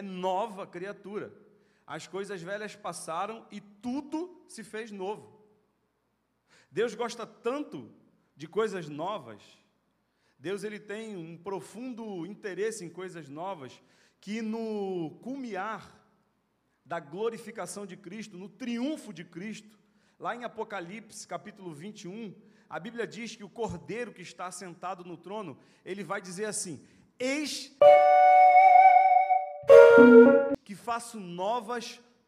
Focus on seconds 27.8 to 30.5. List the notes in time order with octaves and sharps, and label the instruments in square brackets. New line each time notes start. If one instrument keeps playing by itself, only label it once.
[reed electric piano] D5 [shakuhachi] F#5
[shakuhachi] A#4 [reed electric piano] C#5 D#5
[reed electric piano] B3 C#4
C#4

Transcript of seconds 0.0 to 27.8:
nova criatura. As coisas velhas passaram e tudo se fez novo. Deus gosta tanto de coisas novas, Deus ele tem um profundo interesse em coisas novas, que no culmiar da glorificação de Cristo, no triunfo de Cristo. Lá em Apocalipse, capítulo 21, a Bíblia diz que o cordeiro que está sentado no trono, ele vai dizer assim: Eis